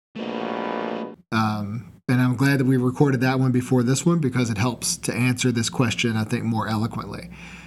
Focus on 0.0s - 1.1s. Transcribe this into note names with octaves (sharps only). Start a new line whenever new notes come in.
A#1 B2 A3 A#3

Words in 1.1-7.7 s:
Um, and I'm glad that we recorded that one before this one because it helps to answer this question, I think, more eloquently.